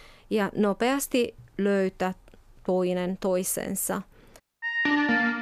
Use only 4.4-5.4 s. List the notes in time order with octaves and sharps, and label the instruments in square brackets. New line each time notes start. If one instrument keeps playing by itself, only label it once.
[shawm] A#5
[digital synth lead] D4
[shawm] A#5
A5
[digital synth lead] A#3